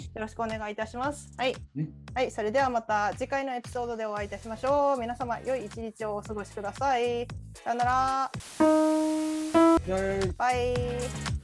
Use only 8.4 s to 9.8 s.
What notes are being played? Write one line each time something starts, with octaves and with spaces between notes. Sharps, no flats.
D#4
E4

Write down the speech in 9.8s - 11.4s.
イェーイバイ。